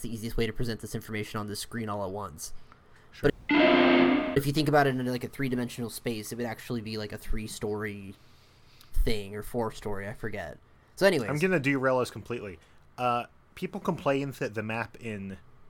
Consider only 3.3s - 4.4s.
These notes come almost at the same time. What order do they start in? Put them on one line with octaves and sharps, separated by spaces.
D4 E4 F4 D#5 C4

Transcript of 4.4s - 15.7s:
if you think about it in like a three dimensional space, it would actually be like a three story thing or four story. I forget. So, anyways, I'm gonna derail us completely. Uh, people complain that the map in